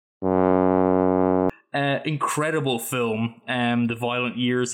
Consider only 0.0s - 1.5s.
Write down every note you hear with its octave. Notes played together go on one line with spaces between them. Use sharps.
F#2